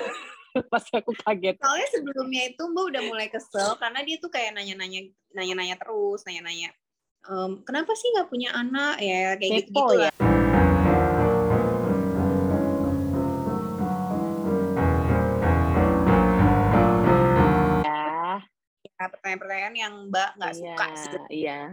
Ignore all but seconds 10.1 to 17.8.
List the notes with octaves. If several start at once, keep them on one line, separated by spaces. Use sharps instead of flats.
A#1 G#2 E3 G3
F#1 E2 C#3 F#3 B3
D#2 D3 F3 A#3 D4
A#2 F#3 A#3 D4
A#2 F3 G#3 B3
F#2 D#3 G3
F#1 F#2 D#3 G3 B3
G2 E3 G#3 C#4
G1 F2 C#3
C#2 C3 F3
G#2 D#3 F#3 A3
G2 D3 F#3
G2 E3 G#3
F#2 D#3 G3 A#3
F#1 E2 B2
A#2 G3 C4
F#1 E2 B2
A1 A2 F#3 B3 D4
A#1 A#2 F#3
G#1 G2 D3
A#2 F#3 A3 D4 F4
C2 C3 F3
D#2 D3 F#3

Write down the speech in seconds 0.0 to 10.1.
pasti aku kaget. Soalnya sebelumnya itu Mbak udah mulai kesel karena dia tuh kayak nanya-nanya nanya-nanya terus, nanya-nanya "Em, kenapa sih nggak punya anak ya kayak Kepo lah.